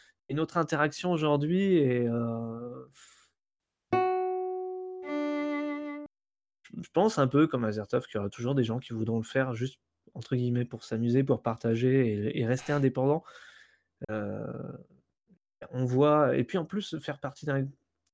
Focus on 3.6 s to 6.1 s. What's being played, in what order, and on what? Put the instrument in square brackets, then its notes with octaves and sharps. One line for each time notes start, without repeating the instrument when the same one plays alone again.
[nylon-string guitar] F#4
[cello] D4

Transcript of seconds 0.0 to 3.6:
une autre interaction aujourd'hui et euh,